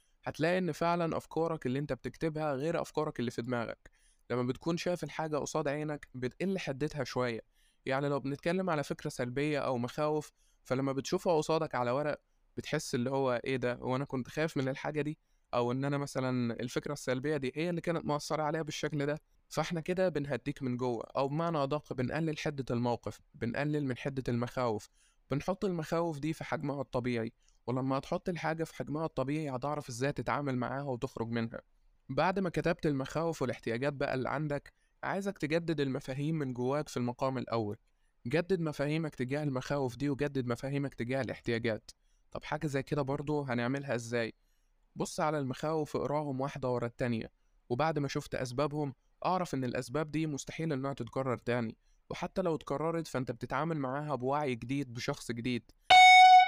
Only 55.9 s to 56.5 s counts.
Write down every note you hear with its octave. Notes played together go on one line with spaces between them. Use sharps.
F#5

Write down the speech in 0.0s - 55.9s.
هتلاقي إن فعلًا أفكارك اللي أنت بتكتبها غير أفكارك اللي في دماغك، لما بتكون شايف الحاجة قصاد عينك بتقل حدتها شوية، يعني لو بنتكلم على فكرة سلبية أو مخاوف فلما بتشوفها قصادك على ورق بتحس اللي هو إيه ده؟ هو أنا كنت خايف من الحاجة دي، أو إن أنا مثلًا الفكرة السلبية دي هي اللي كانت مأثرة عليَّ بالشكل ده، فإحنا كده بنهديك من جوه، أو بمعنى أدق بنقلل حدة الموقف، بنقلل من حدة المخاوف، بنحط المخاوف دي في حجمها الطبيعي، ولما هتحط الحاجة في حجمها الطبيعي هتعرف إزاي تتعامل معاها وتخرج منها. بعد ما كتبت المخاوف والاحتياجات بقى اللي عندك، عايزك تجدد المفاهيم من جواك في المقام الأول، جدد مفاهيمك تجاه المخاوف دي وجدد مفاهيمك تجاه الاحتياجات. طب حاجة زي كده برضه هنعملها إزاي؟ بُص على المخاوف اقراهم واحدة ورا التانية، وبعد ما شُفت أسبابهم أعرف إن الأسباب دي مستحيل إنها تتكرر تاني، وحتى لو اتكررت فأنت بتتعامل معاها بوعي جديد بشخص جديد،